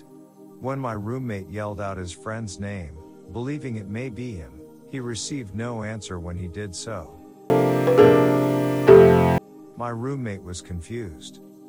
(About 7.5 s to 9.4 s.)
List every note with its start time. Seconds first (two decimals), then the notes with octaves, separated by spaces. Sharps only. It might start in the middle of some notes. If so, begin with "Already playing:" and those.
Already playing: C3 F3 A#3 D4 A4
7.87 B4
7.98 C3 F3 A#3 D4 G#4 A#4
8.87 F2 C3 F3 A3 G4 A4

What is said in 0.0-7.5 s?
When my roommate yelled out his friend's name, believing it may be him, he received no answer when he did so.